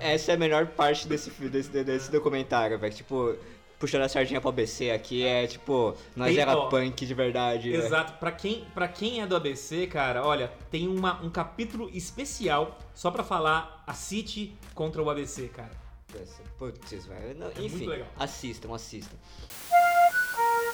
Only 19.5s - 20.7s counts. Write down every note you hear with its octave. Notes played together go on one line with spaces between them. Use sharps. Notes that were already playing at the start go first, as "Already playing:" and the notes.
F5
F#6
A#4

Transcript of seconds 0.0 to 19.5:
Essa é a melhor parte desse, desse, desse documentário, velho. Tipo, puxando a sardinha pro ABC aqui é tipo, nós Tem, era ó, punk de verdade. né? Exato, pra quem, pra quem é do ABC, cara, olha, tem uma, um capítulo especial só pra falar a City contra o ABC, cara. Putz, velho. Não, muito Enfim, legal. assistam, assistam.